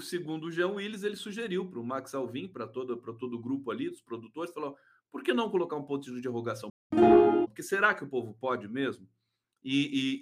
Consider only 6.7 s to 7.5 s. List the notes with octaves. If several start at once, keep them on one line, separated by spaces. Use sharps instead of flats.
D#4 F4 G#4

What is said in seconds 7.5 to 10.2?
Porque será que o povo pode mesmo? E,